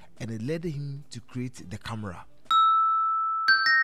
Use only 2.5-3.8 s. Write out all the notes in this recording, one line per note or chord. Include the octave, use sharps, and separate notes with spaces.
E6
G6
A#6